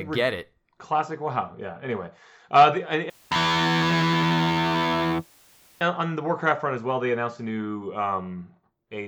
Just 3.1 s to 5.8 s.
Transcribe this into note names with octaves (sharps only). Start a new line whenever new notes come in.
E2 E3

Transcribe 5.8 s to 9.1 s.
on the Warcraft front as well, they announced a new um, a